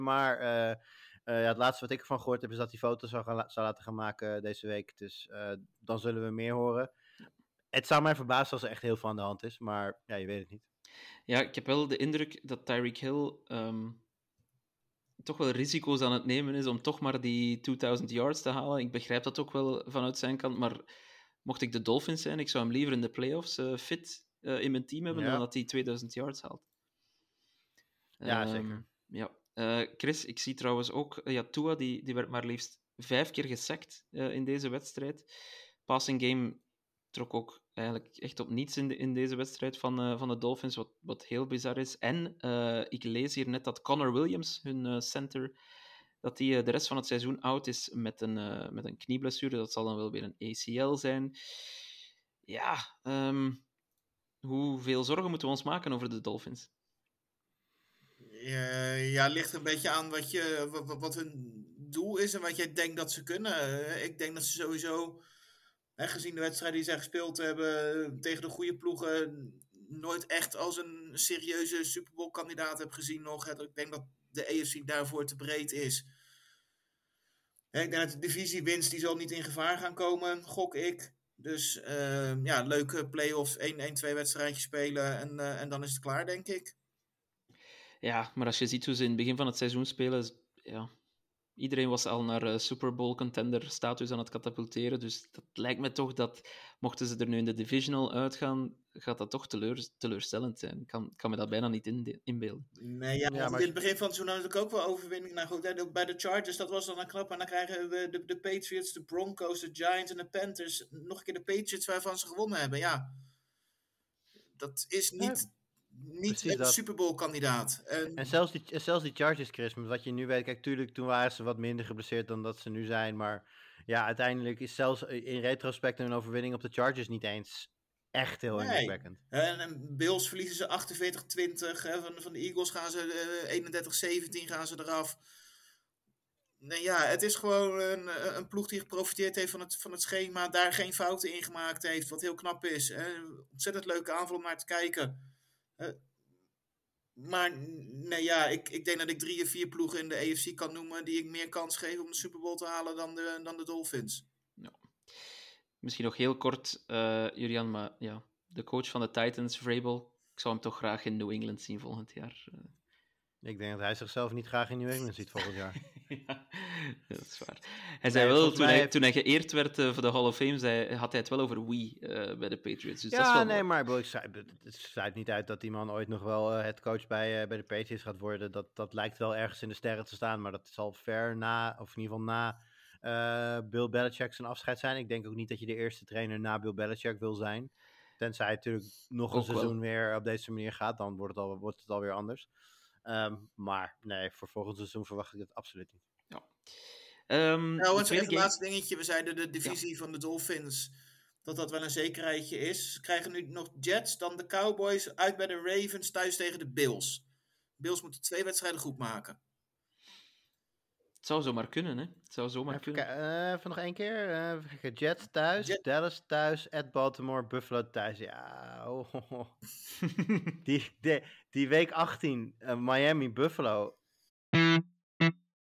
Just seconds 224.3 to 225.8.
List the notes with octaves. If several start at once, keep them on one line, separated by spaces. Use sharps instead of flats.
E3
E3